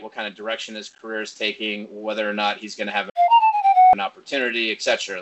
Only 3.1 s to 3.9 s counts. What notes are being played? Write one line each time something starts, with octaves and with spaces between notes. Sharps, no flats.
F5
A#5
A5
G#5
G5
F#5